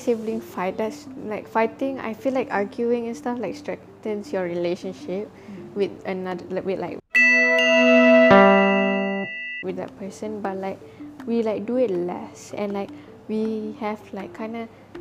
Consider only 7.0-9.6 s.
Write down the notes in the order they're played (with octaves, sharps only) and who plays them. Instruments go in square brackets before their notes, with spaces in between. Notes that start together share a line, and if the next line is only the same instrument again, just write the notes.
[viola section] B3 E5 [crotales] B6 E7
[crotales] F7
[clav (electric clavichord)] G3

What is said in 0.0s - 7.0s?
sibling fight that's like fighting i feel like arguing and stuff like strengthens your relationship with another like with like